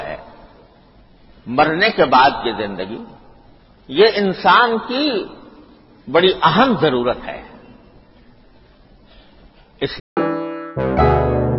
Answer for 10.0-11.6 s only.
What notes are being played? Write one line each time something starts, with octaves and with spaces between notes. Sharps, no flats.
E3 D4
C2
D2 B2 G#4 E5 F#5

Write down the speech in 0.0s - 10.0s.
ہے، مرنے کے بعد کی زندگی، یہ انسان کی بڑی اہم ضرورت ہے۔ اس